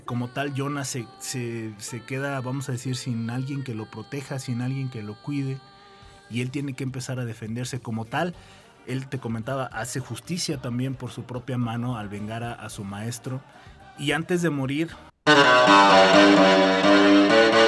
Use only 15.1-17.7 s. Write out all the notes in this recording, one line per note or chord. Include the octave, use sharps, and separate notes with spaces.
D3
C#3
B2
G2
F#2
G2
F#2
G2
A2
A2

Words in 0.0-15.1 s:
como tal, Jonas se, se, se queda, vamos a decir, sin alguien que lo proteja, sin alguien que lo cuide. Y él tiene que empezar a defenderse como tal él te comentaba, hace justicia también por su propia mano al vengar a, su maestro. Y antes de morir,